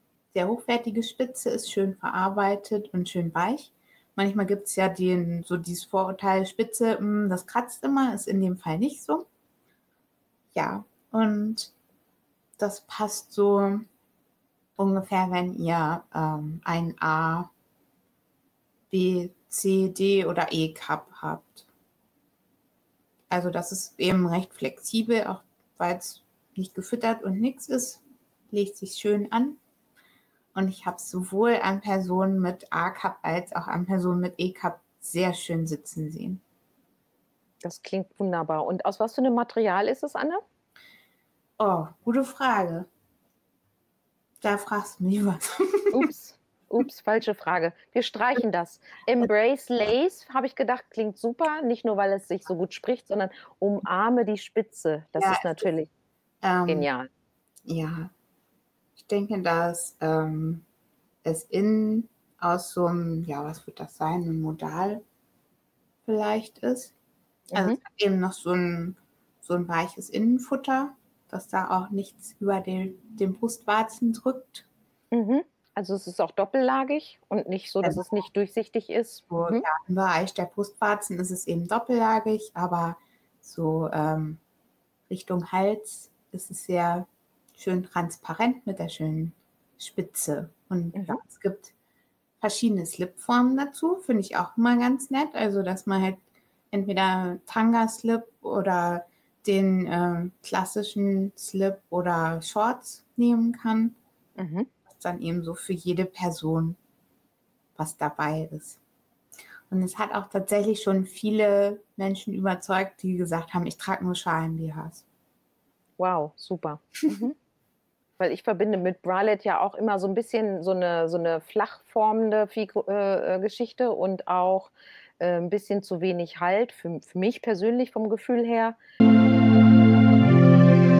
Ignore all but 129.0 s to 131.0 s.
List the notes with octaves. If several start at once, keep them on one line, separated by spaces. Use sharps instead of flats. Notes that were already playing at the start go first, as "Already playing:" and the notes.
Already playing: A2 A3 C4 F5
C3 F3 C4 D5
C5